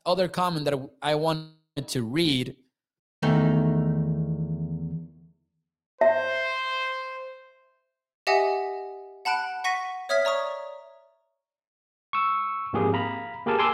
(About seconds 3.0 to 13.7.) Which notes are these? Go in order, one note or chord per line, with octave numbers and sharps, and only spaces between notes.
E2 D#3 A3 D#4
C5 E5
G4 D#5 E5 F#5 G#5 D#6
F#5 A5 B5 F#6 D7
F#5 C#6 A#6 B6 D#7
C#5 E5 D#6 F6 G#6 B6
D5 A#5 C#6 D#6
C#6 E6
G#2 F3 A#3 C4 G4 G#4
F5 A#5 B5
A#3 G4 G#4 A#4 A5
G#5 A5 C6 D6 E6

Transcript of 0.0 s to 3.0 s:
other comment that I wanted to read